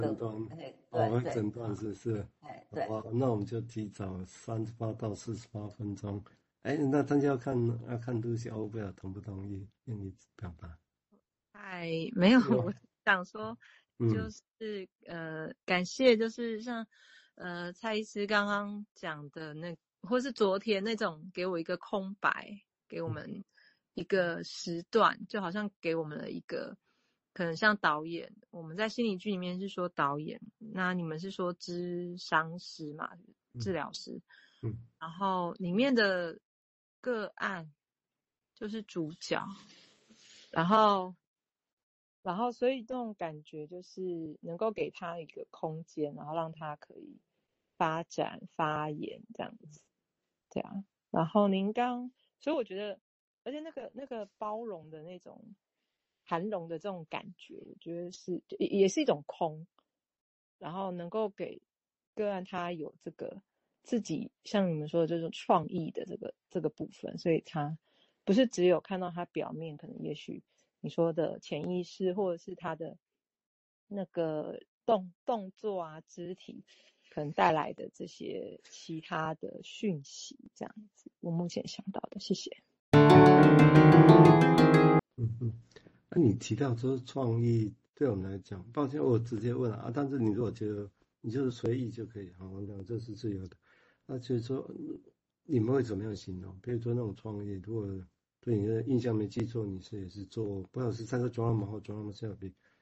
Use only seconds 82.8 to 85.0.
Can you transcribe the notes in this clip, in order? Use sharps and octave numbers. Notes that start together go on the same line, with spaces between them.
D3 A3
F#3
D3
F#3
D#3
C4
D3 C4
D#3 F#3
E3 F#3
F3 A3
E3 G#4
C4
D#3 C4
G#4